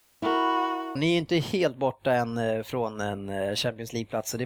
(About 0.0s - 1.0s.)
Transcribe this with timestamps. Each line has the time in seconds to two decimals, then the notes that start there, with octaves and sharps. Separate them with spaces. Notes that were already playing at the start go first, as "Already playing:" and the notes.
0.22 E4 F#4 A#4